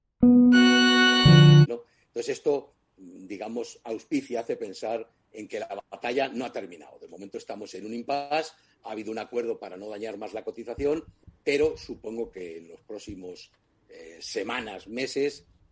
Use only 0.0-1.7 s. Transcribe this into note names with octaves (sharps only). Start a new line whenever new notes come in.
B3
F#4 F#6
D3 F3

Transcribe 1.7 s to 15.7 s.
¿no? Entonces, esto, digamos, auspicia, hace pensar en que la batalla no ha terminado. De momento estamos en un impasse, ha habido un acuerdo para no dañar más la cotización, pero supongo que en los próximos eh, semanas, meses,